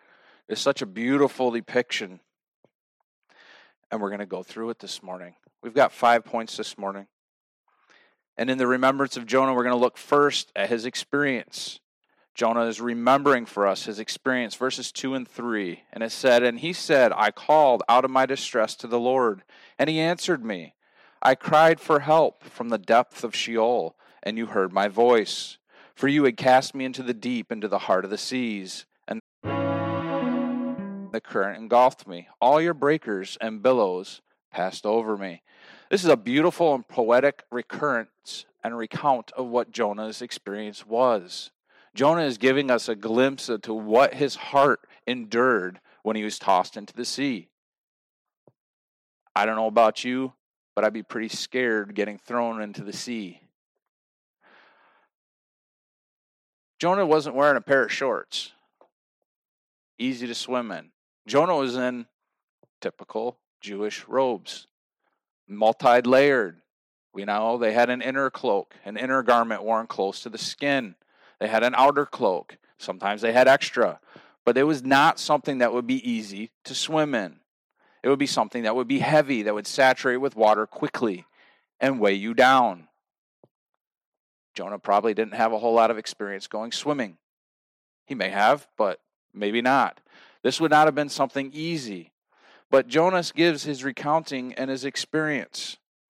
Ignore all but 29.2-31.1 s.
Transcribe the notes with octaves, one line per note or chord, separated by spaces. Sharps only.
G#2 E3 C#4 F5
B3
G3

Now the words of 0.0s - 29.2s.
It's such a beautiful depiction and we're going to go through it this morning. We've got five points this morning. And in the remembrance of Jonah, we're going to look first at his experience. Jonah is remembering for us his experience, verses 2 and 3. And it said, And he said, I called out of my distress to the Lord, and he answered me. I cried for help from the depth of Sheol, and you heard my voice. For you had cast me into the deep, into the heart of the seas, and